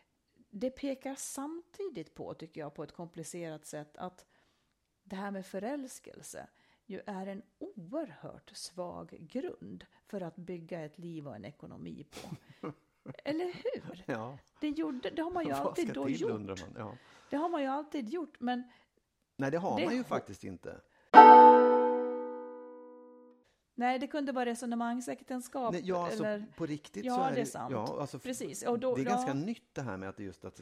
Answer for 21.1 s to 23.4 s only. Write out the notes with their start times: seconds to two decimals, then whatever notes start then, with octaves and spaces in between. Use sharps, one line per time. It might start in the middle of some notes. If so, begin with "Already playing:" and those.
21.14 B3 D#4 G4 A4 F#5